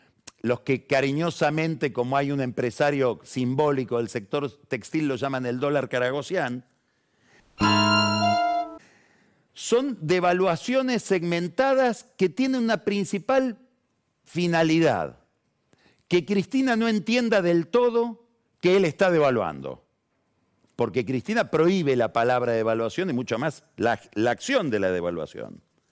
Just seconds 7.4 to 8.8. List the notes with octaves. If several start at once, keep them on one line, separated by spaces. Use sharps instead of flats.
G#2 D#4 E4 A4 C6 F6
F5